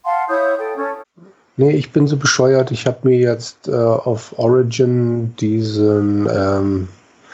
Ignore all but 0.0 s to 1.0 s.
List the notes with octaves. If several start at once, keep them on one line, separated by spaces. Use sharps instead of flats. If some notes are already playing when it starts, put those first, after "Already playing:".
F5 F#5 A5 C6
E4 C#5 D#6 G6
A4 G5
C#4 A4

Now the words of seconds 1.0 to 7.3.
Nee, ich bin so bescheuert. Ich habe mir jetzt äh, auf Origin diesen ähm,